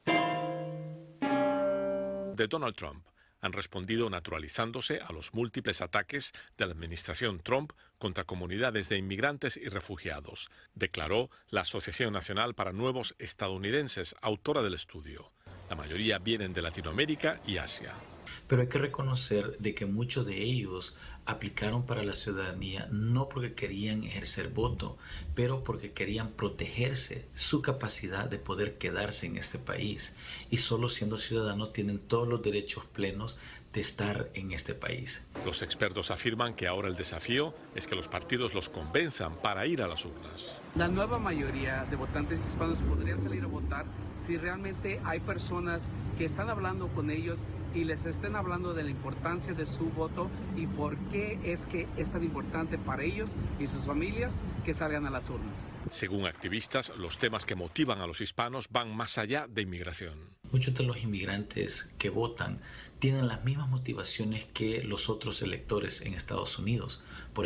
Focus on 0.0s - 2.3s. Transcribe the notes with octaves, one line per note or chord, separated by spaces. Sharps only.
D#3 E4 C5 F5 A#5 C6
C2 G3 C#4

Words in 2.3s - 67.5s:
de Donald Trump han respondido naturalizándose a los múltiples ataques de la administración Trump contra comunidades de inmigrantes y refugiados, declaró la Asociación Nacional para Nuevos Estadounidenses, autora del estudio. La mayoría vienen de Latinoamérica y Asia. Pero hay que reconocer de que muchos de ellos aplicaron para la ciudadanía no porque querían ejercer voto, pero porque querían protegerse su capacidad de poder quedarse en este país. Y solo siendo ciudadanos tienen todos los derechos plenos de estar en este país. Los expertos afirman que ahora el desafío es que los partidos los convenzan para ir a las urnas. La nueva mayoría de votantes hispanos podrían salir a votar si realmente hay personas que están hablando con ellos y les estén hablando de la importancia de su voto y por qué es que es tan importante para ellos y sus familias que salgan a las urnas. Según activistas, los temas que motivan a los hispanos van más allá de inmigración. Muchos de los inmigrantes que votan tienen las mismas motivaciones que los otros electores en Estados Unidos. Por